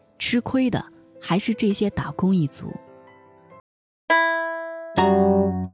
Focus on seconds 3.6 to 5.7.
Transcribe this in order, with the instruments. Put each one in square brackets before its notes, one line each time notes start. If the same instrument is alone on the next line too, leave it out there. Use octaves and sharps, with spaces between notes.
[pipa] E4
[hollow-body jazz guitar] F#2 F#4 A#5 [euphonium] G3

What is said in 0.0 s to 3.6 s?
吃亏的还是这些打工一族。